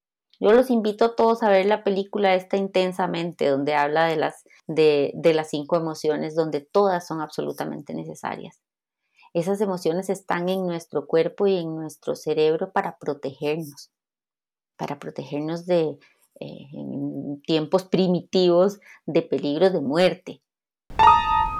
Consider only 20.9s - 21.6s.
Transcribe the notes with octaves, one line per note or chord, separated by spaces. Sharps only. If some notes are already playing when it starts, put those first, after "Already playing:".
A5 A#5 D#6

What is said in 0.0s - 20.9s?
Yo los invito a todos a ver la película esta intensamente, donde habla de las, de, las cinco emociones, donde todas son absolutamente necesarias. Esas emociones están en nuestro cuerpo y en nuestro cerebro para protegernos, para protegernos de eh, tiempos primitivos de peligros de muerte,